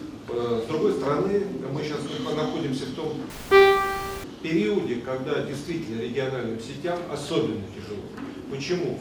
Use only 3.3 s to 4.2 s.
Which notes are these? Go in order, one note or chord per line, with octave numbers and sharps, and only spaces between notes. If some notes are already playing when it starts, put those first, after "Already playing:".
G4